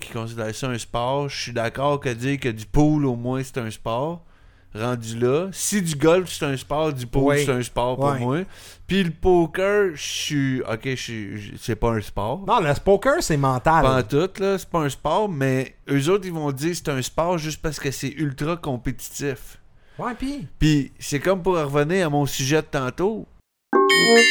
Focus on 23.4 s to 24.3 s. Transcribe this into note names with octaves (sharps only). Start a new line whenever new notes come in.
D4 G4
F2 A#6 C#7 G7
A#3
A6 C7 F7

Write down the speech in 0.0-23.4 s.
qu'ils considèrent ça un sport, je suis d'accord que dire que du pool, au moins, c'est un sport. Rendu là. Si du golf, c'est un sport, du Ouais. c'est un sport pour moi. Puis le poker, je suis. Ok, je suis- je- c'est pas un sport. Non, le poker, c'est mental. Pas en tout, là, c'est pas un sport, mais eux autres, ils vont dire que c'est un sport juste parce que c'est ultra compétitif. Ouais, puis? Puis c'est comme pour revenir à mon sujet de tantôt.